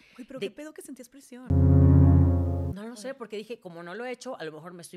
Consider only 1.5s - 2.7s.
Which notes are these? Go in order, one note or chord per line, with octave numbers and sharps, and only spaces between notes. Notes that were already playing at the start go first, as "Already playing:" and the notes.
Already playing: F2 C#3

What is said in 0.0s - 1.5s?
Uy, pero ¿qué pedo que sentías presión?